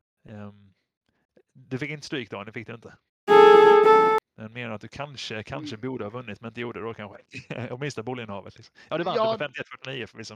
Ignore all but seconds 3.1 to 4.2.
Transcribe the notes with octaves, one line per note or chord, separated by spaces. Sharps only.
G#4 A4
A4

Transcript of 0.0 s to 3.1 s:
eh, du fick inte stryk då, ni fick det inte.